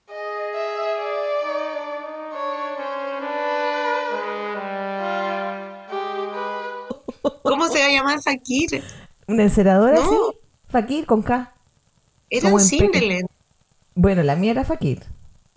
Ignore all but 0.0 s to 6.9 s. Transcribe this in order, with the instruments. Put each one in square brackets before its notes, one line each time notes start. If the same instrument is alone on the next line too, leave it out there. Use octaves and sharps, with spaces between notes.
[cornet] G#4 [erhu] D#5
[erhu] E5
D5
[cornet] D#4
D4
D#4
[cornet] D4 [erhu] C#5
[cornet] C#4 [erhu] C5
[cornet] D4 [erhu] B4
[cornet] G#3
G3
[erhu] F4
[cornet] G#3 [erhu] G4
[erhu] B4